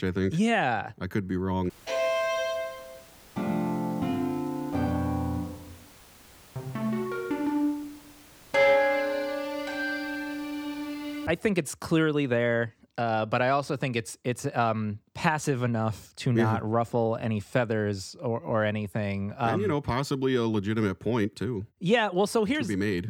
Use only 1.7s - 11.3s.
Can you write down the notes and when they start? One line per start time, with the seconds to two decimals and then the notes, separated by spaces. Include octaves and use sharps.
1.87 C5 E5
3.36 C3 F3 A3 D4 F4
4.02 D3 C4 F4
4.72 F2 B2 D4 G5
6.56 C3
6.75 A3
6.93 F#4
7.12 A#4
7.31 D4
7.47 D4
8.54 C4 D4 G#4 C#5
9.67 G5